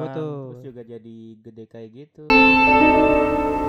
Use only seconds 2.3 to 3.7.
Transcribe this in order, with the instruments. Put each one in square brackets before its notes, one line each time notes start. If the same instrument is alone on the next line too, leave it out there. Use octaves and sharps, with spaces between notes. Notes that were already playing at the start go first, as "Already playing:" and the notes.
Already playing: [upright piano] C4 [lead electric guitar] A4
[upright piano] D4
D#4
D4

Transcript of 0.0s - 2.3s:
betul Terus juga jadi gede kayak gitu.